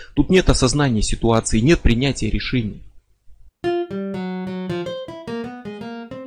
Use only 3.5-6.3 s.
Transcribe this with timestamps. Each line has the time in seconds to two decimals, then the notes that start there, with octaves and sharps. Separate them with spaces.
3.64 F4
3.91 G3
4.14 F#3
4.47 F#3
4.70 F3
4.86 C5
5.08 E4
5.28 A#3
5.44 B3
5.65 G#3
5.81 A#3
6.11 C4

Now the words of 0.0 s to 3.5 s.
Тут нет осознания ситуации, нет принятия решений.